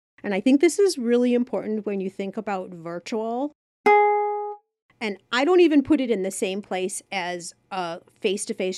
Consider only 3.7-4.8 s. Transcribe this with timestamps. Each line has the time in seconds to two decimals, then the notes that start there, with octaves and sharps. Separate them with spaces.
3.86 G#4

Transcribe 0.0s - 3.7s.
And I think this is really important when you think about virtual.